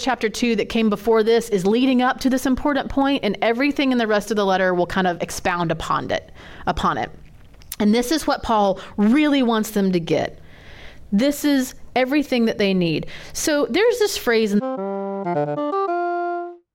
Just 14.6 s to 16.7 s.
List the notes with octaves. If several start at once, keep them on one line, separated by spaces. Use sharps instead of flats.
C4
G3
F3
D3
D3
D4
G4
F4